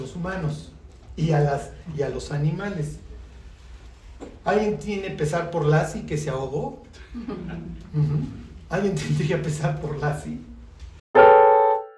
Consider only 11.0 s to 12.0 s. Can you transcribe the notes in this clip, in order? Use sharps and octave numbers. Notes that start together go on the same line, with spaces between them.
G#4 A4 B4 C#5 G5 F6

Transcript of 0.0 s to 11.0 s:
a los humanos y a, las, y a los animales. ¿Alguien tiene pesar por Lassie que se ahogó? ¿Alguien tendría pesar por Lassie?